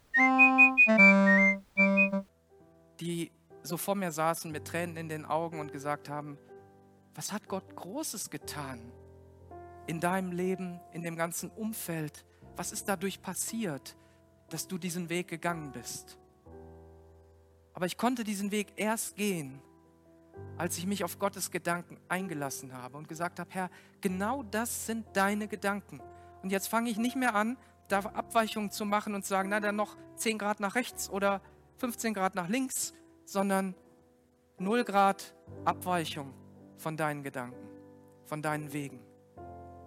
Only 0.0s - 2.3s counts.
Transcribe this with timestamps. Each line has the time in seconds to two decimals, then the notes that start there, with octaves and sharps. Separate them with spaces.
0.14 A#6
0.18 C4 C7
0.39 D#7
0.59 D#7
0.78 D#7
0.88 A3
0.98 G3 D7
1.27 A#6
1.38 C7
1.78 G3 D7
1.97 D#7
2.12 G3